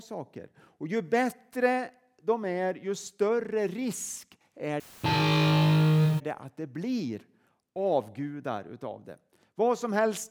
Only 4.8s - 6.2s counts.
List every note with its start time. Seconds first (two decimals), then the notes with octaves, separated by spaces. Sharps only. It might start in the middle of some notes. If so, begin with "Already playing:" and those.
5.04 D#3 A5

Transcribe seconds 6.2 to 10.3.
det att det blir avgudar utav det. Vad som helst